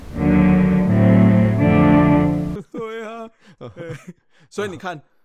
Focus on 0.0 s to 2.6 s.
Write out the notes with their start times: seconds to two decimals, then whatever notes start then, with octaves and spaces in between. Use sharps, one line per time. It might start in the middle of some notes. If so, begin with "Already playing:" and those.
0.15 D#2 D3 F#3
0.87 A2 F#3 A3 C4
1.59 F2 D3 F3 A3 D4